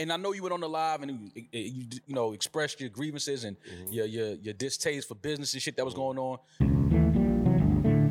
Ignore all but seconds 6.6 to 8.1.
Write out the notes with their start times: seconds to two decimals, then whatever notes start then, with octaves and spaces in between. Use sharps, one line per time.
6.61 E1 C#2
6.90 D#2 E3 F3 A3
7.14 A#1 A#2 G3
7.45 C3 E3 F#3
7.58 G1 D2
7.84 A2 D3 A3